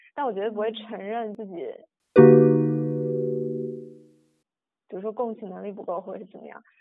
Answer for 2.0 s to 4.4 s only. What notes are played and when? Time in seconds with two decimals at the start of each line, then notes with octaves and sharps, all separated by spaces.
2.16 D3 A#3 D#4 F#4 G4 B4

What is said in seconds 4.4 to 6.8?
比如说共情能力不够或者是怎么样。